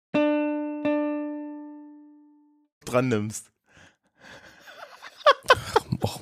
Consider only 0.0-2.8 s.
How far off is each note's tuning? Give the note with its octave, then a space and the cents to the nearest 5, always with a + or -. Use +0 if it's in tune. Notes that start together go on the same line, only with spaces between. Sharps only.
D4 +25
D4 +15